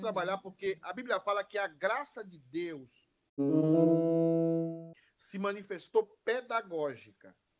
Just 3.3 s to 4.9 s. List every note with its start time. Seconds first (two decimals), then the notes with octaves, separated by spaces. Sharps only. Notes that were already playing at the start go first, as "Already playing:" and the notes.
3.38 C#3
3.50 D#3
3.62 D#3
3.74 E3
3.85 E3